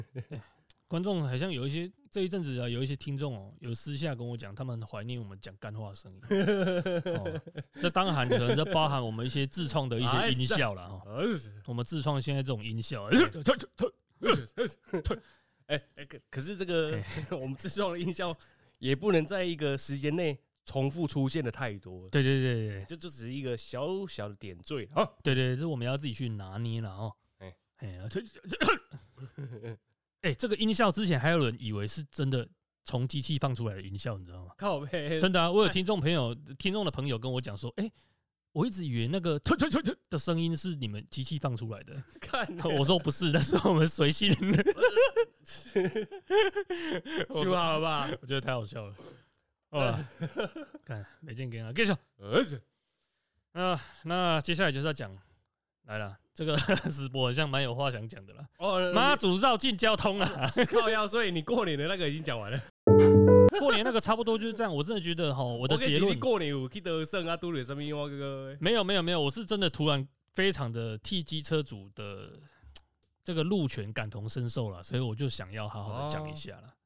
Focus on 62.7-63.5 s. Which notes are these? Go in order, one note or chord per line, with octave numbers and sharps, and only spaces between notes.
G2 A4
G2
B4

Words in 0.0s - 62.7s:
观众好像有一些这一阵子啊，有一些听众哦，有私下跟我讲，他们很怀念我们讲干话的声音。哦，这当然可能这包含我们一些自创的一些音效了哈。我们自创现在这种音效，哎哎，可可是这个我们自创的音效也不能在一个时间内重复出现的太多。对对对对，这就只是一个小小的点缀啊。对对，这我们要自己去拿捏了哦。哎哎，哎，这个音效之前还有人以为是真的从机器放出来的音效，你知道吗？靠背，真的啊！我有听众朋友、听众的朋友跟我讲说，哎，我一直以为那个突突突突的声音是你们机器放出来的。看， 我说不是，那是我们随心的。修好了吧？我觉得太好笑了。哦，看没见给啊，继续。儿子，啊，那接下来就是要讲。来了，这个直播好像蛮有话想讲的啦。哦，妈祖绕境交通啊，靠腰，所以你过年的那个已经讲完了。